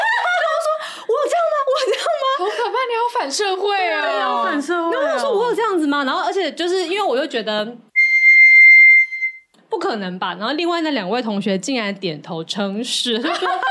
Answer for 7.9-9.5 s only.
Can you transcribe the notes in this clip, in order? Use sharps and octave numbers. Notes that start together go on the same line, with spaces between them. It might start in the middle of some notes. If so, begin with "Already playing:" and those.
C7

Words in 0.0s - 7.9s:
说：“我有这样吗？我有这样吗？好可怕！你好反社会啊！反社会。”然后说：“我有这样子吗？”然后，而且就是因为我就觉得。